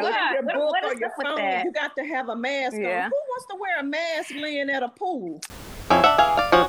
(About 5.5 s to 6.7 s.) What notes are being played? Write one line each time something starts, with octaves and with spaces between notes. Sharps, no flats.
F2 C#4 E4 C5
D4 E5 F#5
E3 G#4 F5
D5 F5
F3 C#4 F#4 F#5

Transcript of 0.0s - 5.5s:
What, what, what is your phone, you got to have a mask yeah. on. Who wants to wear a mask laying at a pool?